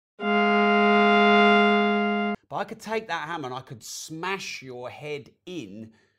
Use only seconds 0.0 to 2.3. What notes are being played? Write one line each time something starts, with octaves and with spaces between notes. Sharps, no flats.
G#3 F5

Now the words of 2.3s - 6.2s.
But I could take that hammer and I could smash your head in